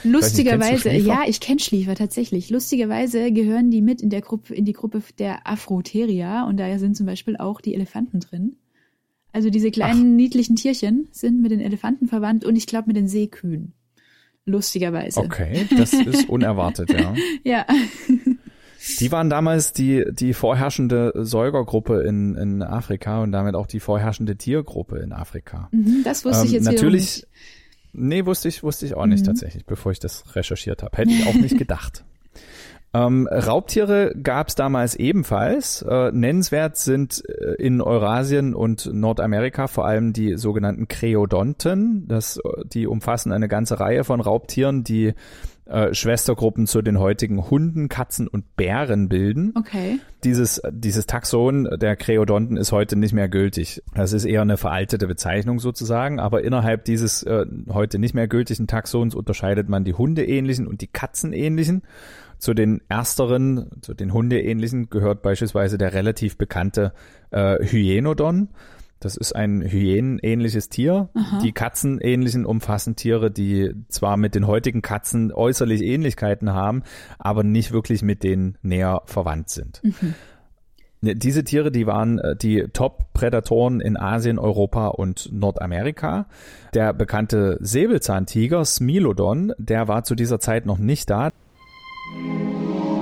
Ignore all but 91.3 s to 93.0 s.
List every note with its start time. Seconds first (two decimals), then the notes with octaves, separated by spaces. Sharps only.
91.53 C6
92.02 E3 G#3 C4
92.41 F#3 G#3 C#4 D#4 E4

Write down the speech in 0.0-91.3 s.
Lustigerweise, nicht, ja, ich kenne Schliefer tatsächlich. Lustigerweise gehören die mit in der Gruppe, in die Gruppe der Afrotheria und daher sind zum Beispiel auch die Elefanten drin. Also diese kleinen Ach. niedlichen Tierchen sind mit den Elefanten verwandt und ich glaube mit den Seekühen lustigerweise. Okay, das ist unerwartet, ja. ja. Die waren damals die, die vorherrschende Säugergruppe in, in Afrika und damit auch die vorherrschende Tiergruppe in Afrika. Mhm, das wusste ähm, ich jetzt natürlich. Nee, wusste ich, wusste ich auch nicht mhm. tatsächlich, bevor ich das recherchiert habe. Hätte ich auch nicht gedacht. Ähm, Raubtiere gab es damals ebenfalls. Äh, nennenswert sind äh, in Eurasien und Nordamerika vor allem die sogenannten Kreodonten. Das, äh, die umfassen eine ganze Reihe von Raubtieren, die äh, Schwestergruppen zu den heutigen Hunden, Katzen und Bären bilden. Okay. Dieses, dieses Taxon der Kreodonten ist heute nicht mehr gültig. Das ist eher eine veraltete Bezeichnung sozusagen, aber innerhalb dieses äh, heute nicht mehr gültigen Taxons unterscheidet man die Hundeähnlichen und die Katzenähnlichen. Zu den ersteren, zu den Hundeähnlichen gehört beispielsweise der relativ bekannte äh, Hyenodon. Das ist ein Hyänenähnliches Tier. Aha. Die Katzenähnlichen umfassen Tiere, die zwar mit den heutigen Katzen äußerlich Ähnlichkeiten haben, aber nicht wirklich mit denen näher verwandt sind. Mhm. Ne, diese Tiere, die waren äh, die Top-Prädatoren in Asien, Europa und Nordamerika. Der bekannte Säbelzahntiger Smilodon, der war zu dieser Zeit noch nicht da.